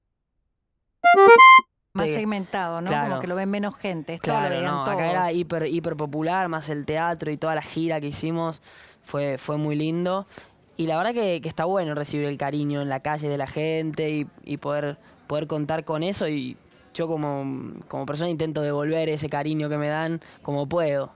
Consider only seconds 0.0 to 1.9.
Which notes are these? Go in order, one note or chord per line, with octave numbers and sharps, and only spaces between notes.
F5
G4
A#4
C6